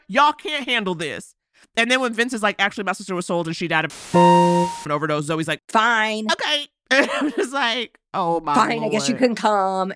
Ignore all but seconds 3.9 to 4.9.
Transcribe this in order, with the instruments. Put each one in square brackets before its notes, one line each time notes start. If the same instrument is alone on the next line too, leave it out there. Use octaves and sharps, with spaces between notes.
[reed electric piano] F3 F4 C5 [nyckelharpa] A#5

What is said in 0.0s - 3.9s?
Y'all can't handle this. And then when Vince is like, actually, my sister was sold and she died of